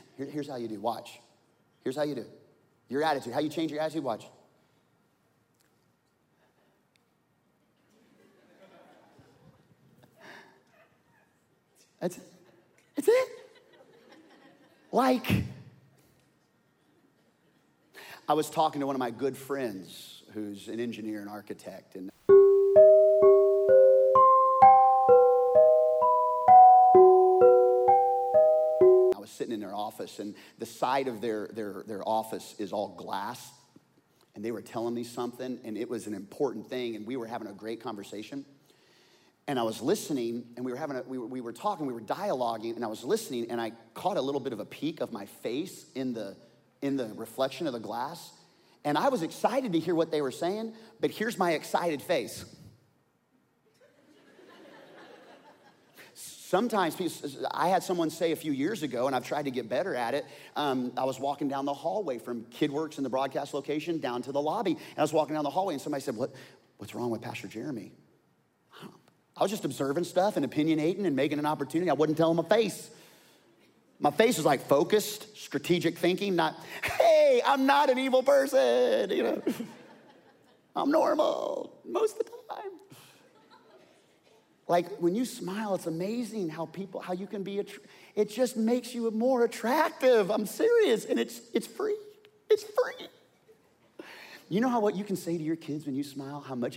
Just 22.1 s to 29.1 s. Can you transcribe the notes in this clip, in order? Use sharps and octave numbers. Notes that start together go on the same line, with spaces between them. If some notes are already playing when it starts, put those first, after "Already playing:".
G4
D#5
G4
C5
C6
G5
B4
D#5
B5
F#5
F#4
B4
G5
D#5
F#4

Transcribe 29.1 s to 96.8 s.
I was sitting in their office, and the side of their, their, their office is all glass. And they were telling me something, and it was an important thing, and we were having a great conversation. And I was listening, and we were having a, we were, we were talking, we were dialoguing, and I was listening, and I caught a little bit of a peek of my face in the in the reflection of the glass. And I was excited to hear what they were saying, but here's my excited face. Sometimes I had someone say a few years ago, and I've tried to get better at it. Um, I was walking down the hallway from KidWorks in the broadcast location down to the lobby, and I was walking down the hallway, and somebody said, what, What's wrong with Pastor Jeremy? I was just observing stuff and opinionating and making an opportunity. I wouldn't tell him a face. My face was like focused, strategic thinking, not, hey, I'm not an evil person, you know. I'm normal most of the time. Like when you smile, it's amazing how people, how you can be, it just makes you more attractive. I'm serious. And it's, it's free. It's free. You know how what you can say to your kids when you smile, how much